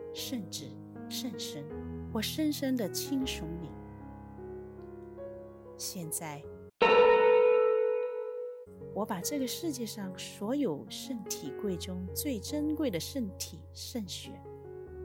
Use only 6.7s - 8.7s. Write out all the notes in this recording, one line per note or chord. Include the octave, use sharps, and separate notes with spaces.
A4 B4 A#5